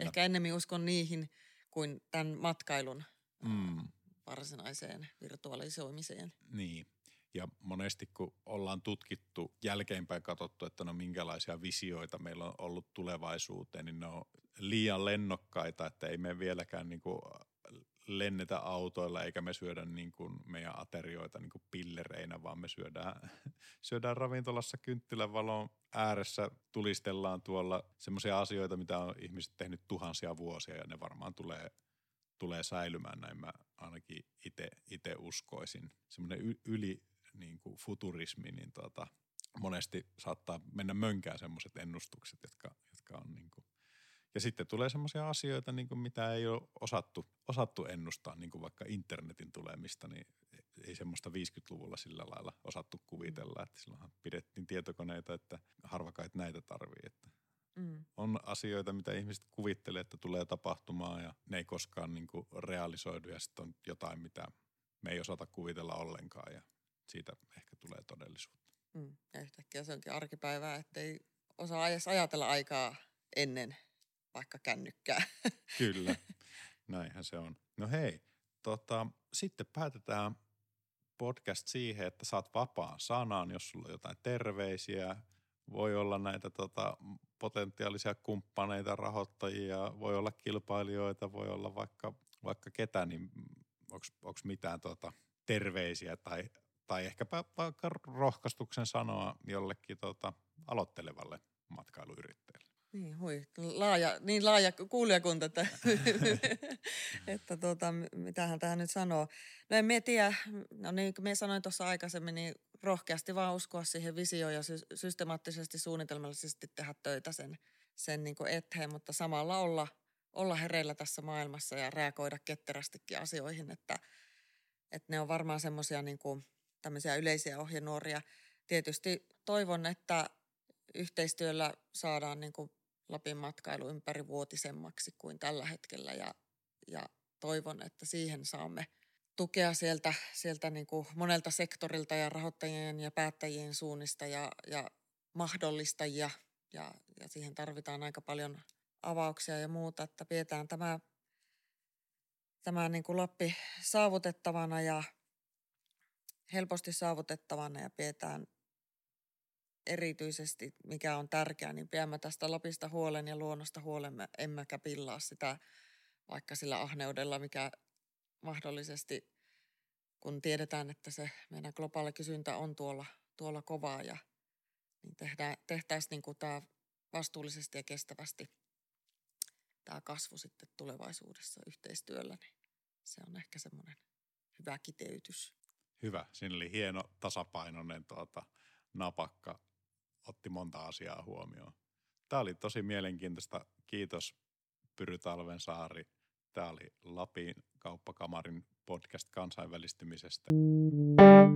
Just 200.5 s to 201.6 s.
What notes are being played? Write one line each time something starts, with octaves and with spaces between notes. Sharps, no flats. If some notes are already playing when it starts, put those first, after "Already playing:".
Already playing: D#3
D3
G3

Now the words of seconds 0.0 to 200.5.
ehkä ennemmin uskon niihin kuin tämän matkailun mm, varsinaiseen virtualisoimiseen. niin. Ja monesti kun ollaan tutkittu, jälkeenpäin katsottu, että no minkälaisia visioita meillä on ollut tulevaisuuteen, niin ne on liian lennokkaita, että ei me vieläkään niin kuin lennetä autoilla eikä me syödä niin kuin meidän aterioita niin kuin pillereinä, vaan me syödään, syödään ravintolassa kynttilän valon ääressä, tulistellaan tuolla semmoisia asioita, mitä on ihmiset tehnyt tuhansia vuosia ja ne varmaan tulee, tulee säilymään, näin mä ainakin itse uskoisin. Semmoinen yli niin kuin futurismi, niin tota, monesti saattaa mennä mönkään semmoiset ennustukset, jotka, jotka on niin kuin ja sitten tulee semmoisia asioita, niin kuin mitä ei ole osattu, osattu ennustaa, niin kuin vaikka internetin tulemista, niin ei semmoista 50-luvulla sillä lailla osattu kuvitella, että silloinhan pidettiin tietokoneita, että harva kai näitä tarvii. Että Mm. on asioita, mitä ihmiset kuvittelee, että tulee tapahtumaan ja ne ei koskaan niin kuin realisoidu ja sitten on jotain, mitä me ei osata kuvitella ollenkaan ja siitä ehkä tulee todellisuutta. Mm. Ja yhtäkkiä se onkin arkipäivää, ettei osaa edes ajatella aikaa ennen vaikka kännykkää. Kyllä, näinhän se on. No hei, tota, sitten päätetään podcast siihen, että saat vapaan sanan, jos sulla on jotain terveisiä. Voi olla näitä tota, potentiaalisia kumppaneita, rahoittajia, voi olla kilpailijoita, voi olla vaikka, vaikka ketä, niin onko mitään tota, terveisiä tai, tai ehkäpä vaikka rohkaistuksen sanoa jollekin tota, aloittelevalle matkailuyrittäjälle. Niin, hui, laaja, niin laaja kuulijakunta, että, että tuota, mitähän tähän nyt sanoo. No en mä tiedä, no niin kuin sanoin tuossa aikaisemmin, niin rohkeasti vaan uskoa siihen visioon ja sy- systemaattisesti, suunnitelmallisesti tehdä töitä sen, sen niin kuin eteen, mutta samalla olla, olla hereillä tässä maailmassa ja reagoida ketterästikin asioihin, että, että ne on varmaan semmoisia niin kuin tämmöisiä yleisiä ohjenuoria. Tietysti toivon, että yhteistyöllä saadaan niin kuin Lapin matkailu ympärivuotisemmaksi kuin tällä hetkellä ja, ja toivon, että siihen saamme tukea sieltä, sieltä niin kuin monelta sektorilta ja rahoittajien ja päättäjien suunnista ja, ja mahdollistajia ja, ja siihen tarvitaan aika paljon avauksia ja muuta, että pidetään tämä, tämä niin kuin Lappi saavutettavana ja helposti saavutettavana ja pidetään erityisesti, mikä on tärkeää, niin pidämme tästä Lapista huolen ja luonnosta huolen, emmekä pillaa sitä vaikka sillä ahneudella, mikä mahdollisesti, kun tiedetään, että se meidän globaali kysyntä on tuolla, tuolla kovaa ja niin tehtäisiin niin kuin tämä vastuullisesti ja kestävästi tämä kasvu sitten tulevaisuudessa yhteistyöllä, niin se on ehkä semmoinen hyvä kiteytys. Hyvä. Siinä oli hieno tasapainoinen tuota, napakka. Otti monta asiaa huomioon. Tämä oli tosi mielenkiintoista. Kiitos Pyry Talvensaari. Tämä oli Lapin kauppakamarin podcast kansainvälistymisestä